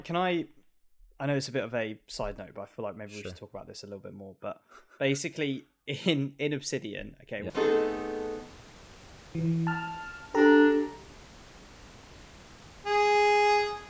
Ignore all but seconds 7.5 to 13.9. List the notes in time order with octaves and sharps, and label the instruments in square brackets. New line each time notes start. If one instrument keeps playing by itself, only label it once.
[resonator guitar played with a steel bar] A3 B3 C4 D#4 G#4 A4
[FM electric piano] E3
A5 F6
[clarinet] D4 [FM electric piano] G4 A4 A#5
[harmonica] G#4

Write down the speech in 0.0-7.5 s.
Can I? I know it's a bit of a side note, but I feel like maybe we should talk about this a little bit more. But basically, in in Obsidian, okay, Yeah.